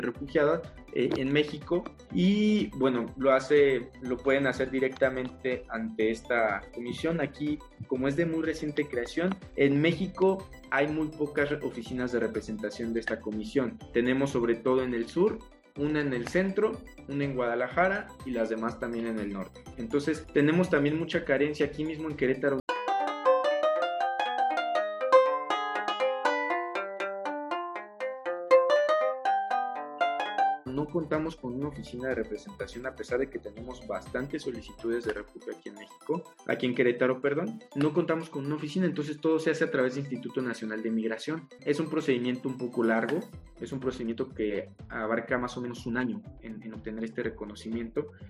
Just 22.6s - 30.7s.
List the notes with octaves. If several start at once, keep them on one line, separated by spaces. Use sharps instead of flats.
B4
G#3
G4
D4
G#4
B3 C5
D5
D#4
D#5
F3
F5
F3 G5
G#5
B3
G5
D#4
F5
G#3 D#5
C4
C5
D3
D3 G#4
G#3
G#4
C4
D4 B4
F4
G3
G3
D4
F4
G#3
C4
F3
F3 C5
D5
G#3
D#5
C4
G#3 G5
B3 G5
D3
D3 F5
G#5
G#3
G5